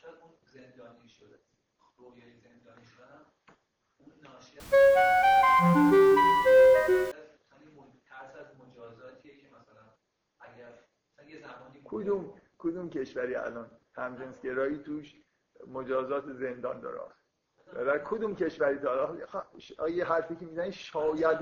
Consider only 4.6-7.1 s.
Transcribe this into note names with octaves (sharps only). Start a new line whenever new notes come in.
C#5
F#5
G5
C6
F3
D4
G4
B5
C5
D#5
F#4